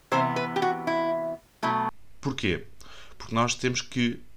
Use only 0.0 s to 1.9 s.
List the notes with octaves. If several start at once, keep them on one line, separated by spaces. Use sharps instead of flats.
C3 E3 B3 C5
B4
G4
F#4
E4
B2 F#3 A3 E4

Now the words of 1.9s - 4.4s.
Porquê? Porque nós temos que.